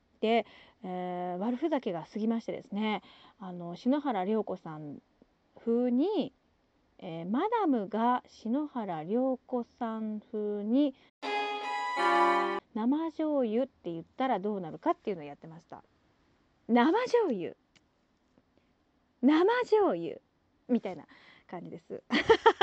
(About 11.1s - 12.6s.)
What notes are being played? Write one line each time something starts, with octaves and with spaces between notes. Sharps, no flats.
G#4
B5
G3 C#4 F4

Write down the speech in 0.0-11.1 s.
で、えー、悪ふざけが過ぎましてですねあの篠原涼子さん風に、えー、マダムが篠原涼子さん風に